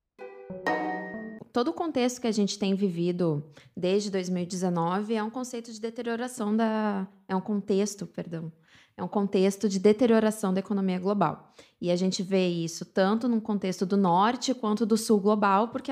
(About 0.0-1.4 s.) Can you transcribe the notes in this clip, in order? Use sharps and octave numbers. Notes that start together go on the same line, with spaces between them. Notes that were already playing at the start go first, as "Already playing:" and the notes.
G4 B4
F#3
E3 D#4 D#5 F#5 A5 A#6
G4
A3